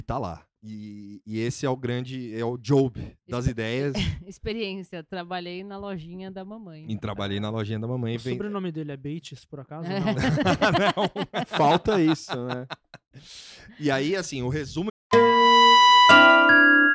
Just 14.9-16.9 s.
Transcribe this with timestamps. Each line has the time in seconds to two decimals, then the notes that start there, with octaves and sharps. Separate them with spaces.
15.13 A#3 B5
16.09 C4 D4 E4 F6 F7
16.49 G#6